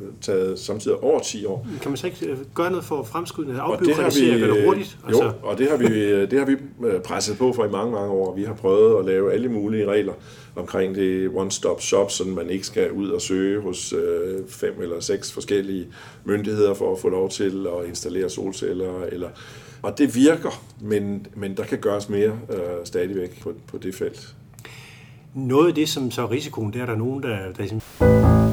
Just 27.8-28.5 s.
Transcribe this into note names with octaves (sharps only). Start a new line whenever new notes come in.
A1 B4
A1